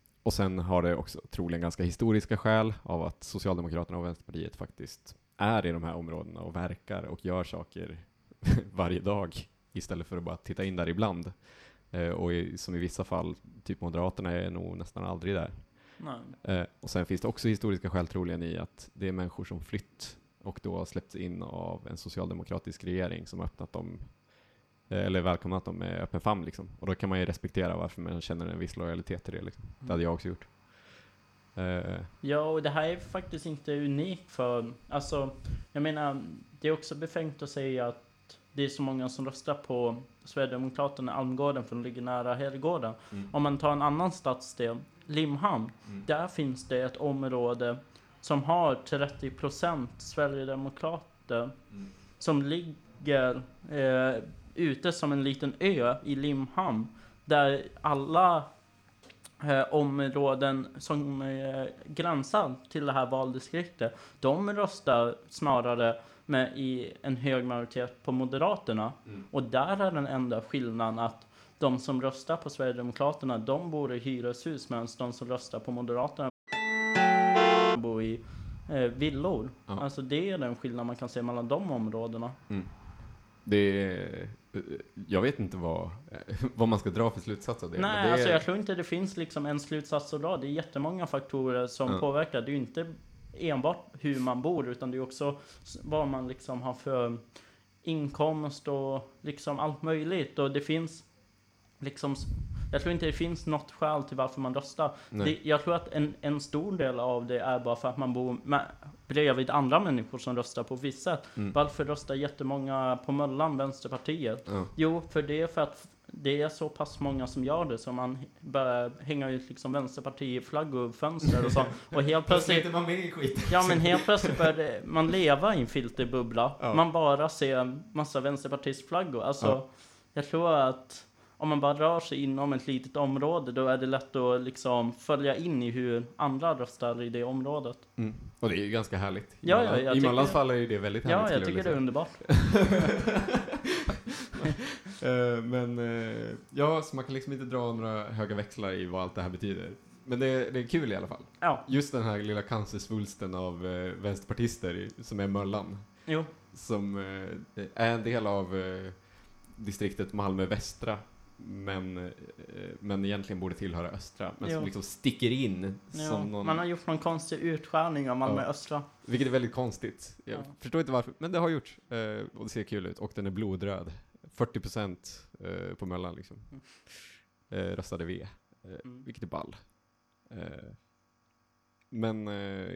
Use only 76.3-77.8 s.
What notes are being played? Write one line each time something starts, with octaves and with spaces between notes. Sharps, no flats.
A3 A5 B6
F#3 G5 A5
A3 F4 A#4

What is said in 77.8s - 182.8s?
bor i villor. Ja. Alltså det är den skillnad man kan se mellan de områdena. det är, eh, jag vet inte vad, vad man ska dra för slutsats av det. Nej, det alltså är, jag tror inte det finns liksom en slutsats att dra. Det är jättemånga faktorer som Ja. påverkar. Det är ju inte enbart hur man bor utan det är också vad man liksom har för inkomst och liksom allt möjligt. Och det finns liksom jag tror inte det finns något skäl till varför man röstar. Det, jag tror att en, en stor del av det är bara för att man bor med, bredvid andra människor som röstar på visst sätt. Mm. Varför röstar jättemånga på Möllan, Vänsterpartiet? Ja. Jo, för det är för att det är så pass många som gör det så man börjar hänga ut liksom vänsterpartiflaggor och fönster och så. Och helt plötsligt, man med i skiten. ja men helt plötsligt börjar man leva i en filterbubbla. Ja. Man bara ser massa vänsterpartistflaggor. Alltså, Ja. jag tror att om man bara rör sig inom ett litet område då är det lätt att liksom följa in i hur andra röstar i det området. Mm. Och det är ju ganska härligt. I Ja, ja, jag I Mallans fall är ju det väldigt härligt. Ja, jag tycker det är underbart. Eh, men eh, ja, så man kan liksom inte dra några höga växlar i vad allt det här betyder. Men det är, det är kul i alla fall. Ja, Just den här lilla cancersvulsten av eh, vänsterpartister som är Möllan. jo. Som är en del av distriktet Malmö västra. Men, eh, men egentligen borde tillhöra östra. Men som Jo. liksom sticker in som någon... Man har gjort någon konstig utskärning av Malmö Ja. Östra. Vilket är väldigt konstigt. Jag Ja. förstår inte varför, men det har gjorts. Eh, och det ser kul ut. Och den är blodröd. 40 procent eh, på Möllan liksom. Eh, röstade V. Mm. Vilket är ball. Men